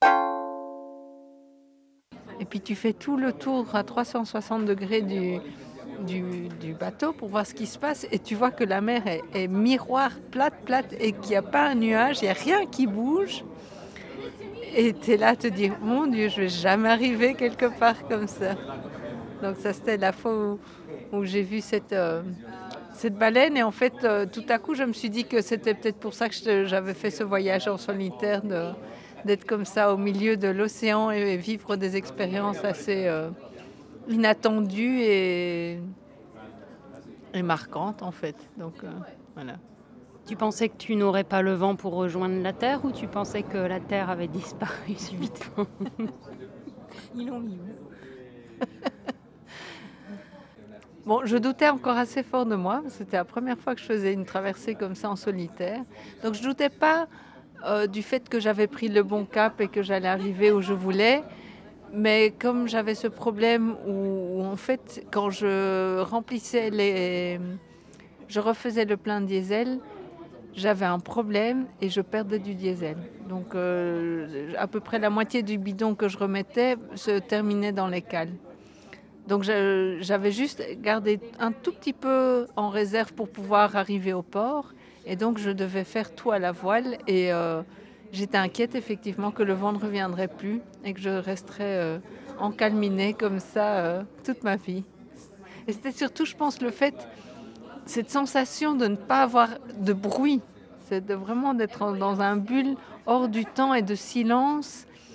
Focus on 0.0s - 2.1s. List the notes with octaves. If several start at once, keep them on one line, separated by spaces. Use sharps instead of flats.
C#4 F4 A4 G5